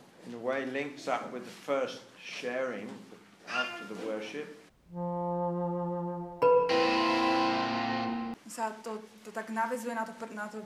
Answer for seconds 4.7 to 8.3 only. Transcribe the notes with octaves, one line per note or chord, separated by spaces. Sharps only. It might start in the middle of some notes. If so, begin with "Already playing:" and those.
F3
B4 B5
A#2 C4 E4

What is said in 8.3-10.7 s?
Sa to, to tak navezuje na to, pr- na to